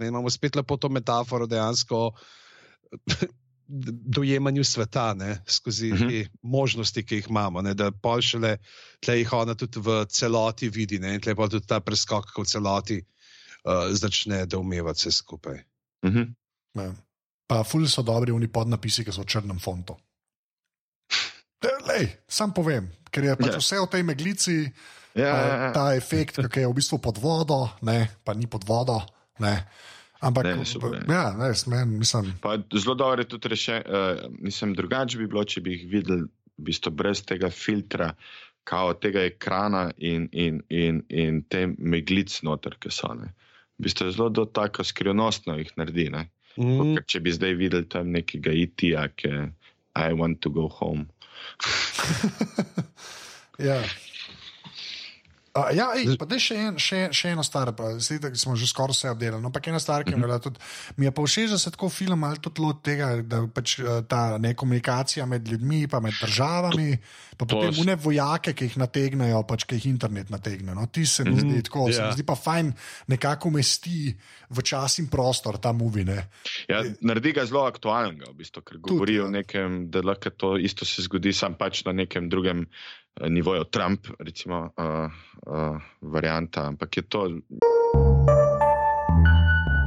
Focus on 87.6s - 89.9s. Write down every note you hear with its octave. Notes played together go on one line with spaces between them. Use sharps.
A#4
C#2
D5
A5
E2
F#6
C#2